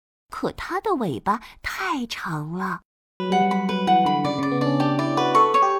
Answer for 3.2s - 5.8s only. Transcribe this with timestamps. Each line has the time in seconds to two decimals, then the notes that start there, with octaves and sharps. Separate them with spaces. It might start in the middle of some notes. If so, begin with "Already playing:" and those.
Already playing: F#3 B4
3.30 G3 F#5
3.41 F#3
3.51 B5
3.69 F#3 B4
3.87 E3 F#5
4.05 D3 B5
4.24 C#3 D5
4.39 C#3 D5
4.51 B3
4.61 D4 D5
4.66 C#4
4.80 D4 G4
4.99 E4 D5
5.17 F#4 B4
5.35 A4 C#6
5.54 C#5
5.62 G4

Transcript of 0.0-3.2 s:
可它的尾巴太长了，